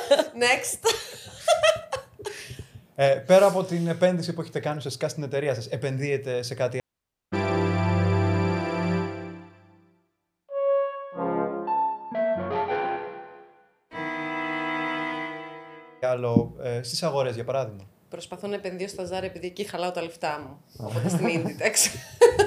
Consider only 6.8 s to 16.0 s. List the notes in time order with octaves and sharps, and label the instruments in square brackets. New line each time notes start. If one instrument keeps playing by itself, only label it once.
[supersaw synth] G2 F3 E4 G4 A5 D7
[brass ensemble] C#5
C#2 F3
[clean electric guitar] A5
A#3 E5
F#2 F4 C#5
G#4 F5 G5 A5
F4 G#4 B4 C5 G5
[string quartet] D#3 B3 E4